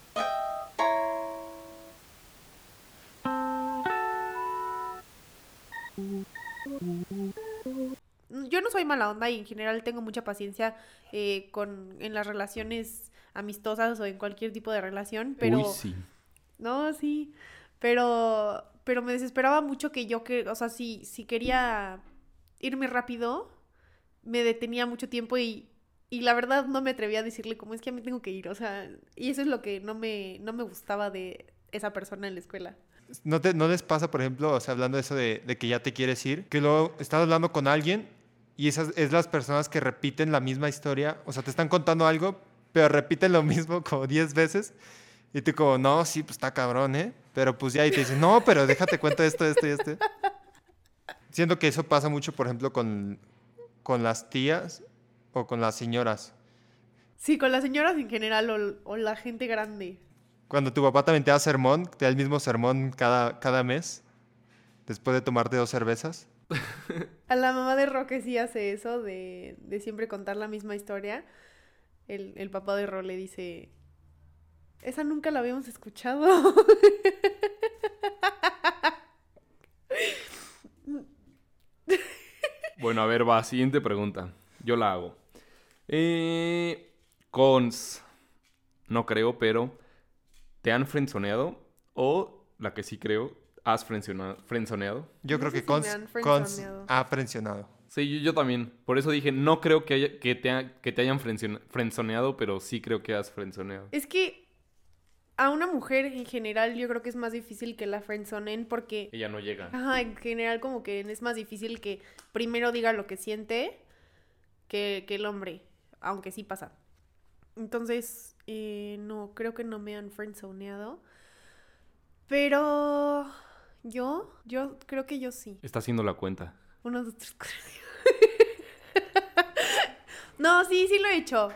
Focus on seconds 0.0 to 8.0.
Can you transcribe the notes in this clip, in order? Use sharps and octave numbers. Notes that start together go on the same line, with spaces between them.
D#5 E5 F#5 G5
E4 C#5 A#5 C6
C4 A5
F#4 A4
B5
A#5
G3
A#5
C#4
F3
G3
A4
C4